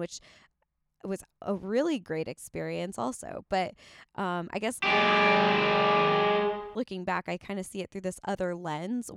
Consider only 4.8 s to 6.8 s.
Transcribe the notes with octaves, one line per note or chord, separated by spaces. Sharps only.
G#3 G4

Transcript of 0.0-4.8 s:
which was a really great experience also but um, i guess